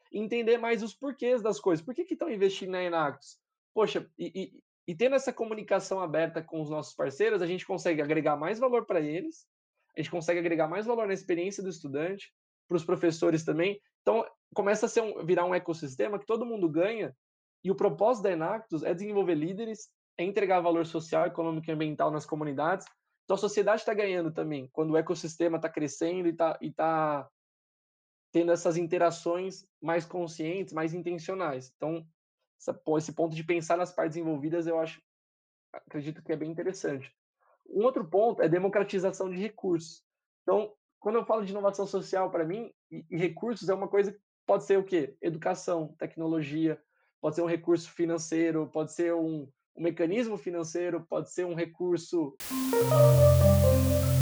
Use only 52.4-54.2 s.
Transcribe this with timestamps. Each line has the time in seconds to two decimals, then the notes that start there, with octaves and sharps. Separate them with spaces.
52.51 C4
52.73 A#4
52.81 C3
52.91 D#5
52.96 D5
53.11 F2
53.18 D5
53.41 G3 D5
53.64 C5
53.72 C4
53.87 D5
54.03 C3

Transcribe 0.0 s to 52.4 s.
entender mais os porquês das coisas. Por que estão investindo na Enactus? Poxa, e, e, e tendo essa comunicação aberta com os nossos parceiros, a gente consegue agregar mais valor para eles, a gente consegue agregar mais valor na experiência do estudante, para os professores também. Então, começa a ser um, virar um ecossistema que todo mundo ganha, e o propósito da Enactus é desenvolver líderes, é entregar valor social, econômico e ambiental nas comunidades. Então, a sociedade está ganhando também, quando o ecossistema está crescendo e está tá tendo essas interações mais conscientes, mais intencionais. Então, essa, esse ponto de pensar nas partes envolvidas, eu acho, acredito que é bem interessante. Um outro ponto é democratização de recursos. Então, quando eu falo de inovação social, para mim, e, e, recursos é uma coisa que pode ser o quê? Educação, tecnologia, pode ser um recurso financeiro, pode ser um, um mecanismo financeiro, pode ser um recurso